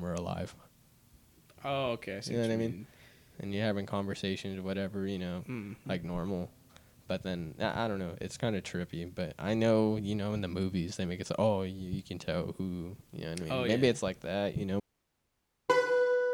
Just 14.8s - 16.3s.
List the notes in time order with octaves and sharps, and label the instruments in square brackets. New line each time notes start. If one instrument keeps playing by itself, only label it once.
[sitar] B4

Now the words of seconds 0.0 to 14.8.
are alive, Oh, okay. I see You know what I you mean? and you're having conversations, whatever, you know Mm. like normal. But then I don't know. It's kind of trippy. But I know you know in the movies they make it so oh you, you can tell who you know what I mean. Oh, Maybe yeah. it's like that. You know